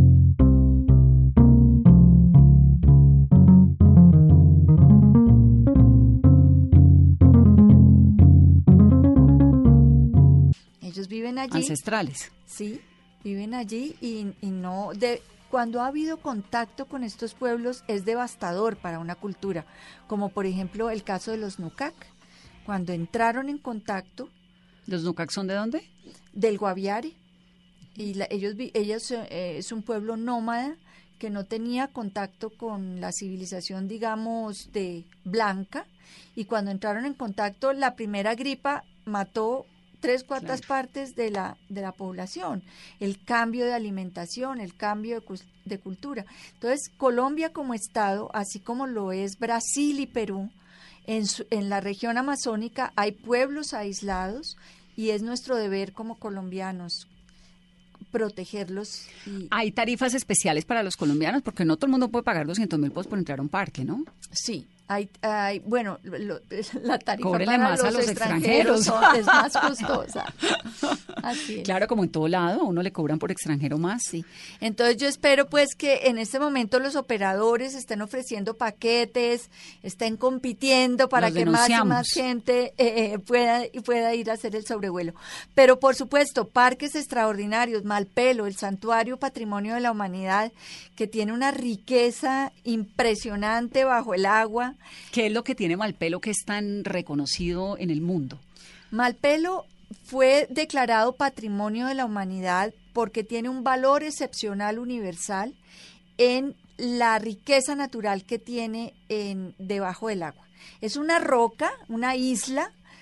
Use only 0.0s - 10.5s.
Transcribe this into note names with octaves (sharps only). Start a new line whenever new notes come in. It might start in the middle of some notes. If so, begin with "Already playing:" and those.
Already playing: F2 C3
C2 C3 C4
C2 C3
C#2 C3 A#3
C#2 C3 F3
C#2 C#3
C#2 C#3
F2 C#3 F#3
F#3
F2 C#3 G#3
F3
D#3
F2 C#3
D#3
F2 C#3 F3
G#3
G#3
A#3
C2 A#2
C#4
C2 A#2 C4
F2 C#3 C4
F2 C#3
F2 C3 C4
A#3
G#3
G#3
F2 C3
F2 C#3
F2 C#3 F#3
G#3
C4
C#4
C#2 C#3 C4
C#4
C#4
C4
C#2 C#3 A#3
F2 C#3